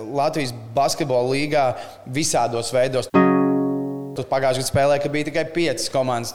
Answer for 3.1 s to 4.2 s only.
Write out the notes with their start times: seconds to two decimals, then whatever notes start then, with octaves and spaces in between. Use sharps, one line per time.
3.14 C#3 F#3 C#4 D#5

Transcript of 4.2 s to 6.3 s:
Tu pagājušajā gadā spēlēji, ka bija tikai piecas komandas.